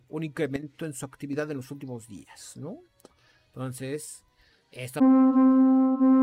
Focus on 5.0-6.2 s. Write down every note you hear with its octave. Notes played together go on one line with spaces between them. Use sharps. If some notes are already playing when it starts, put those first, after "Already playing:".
Already playing: C4
C4
C4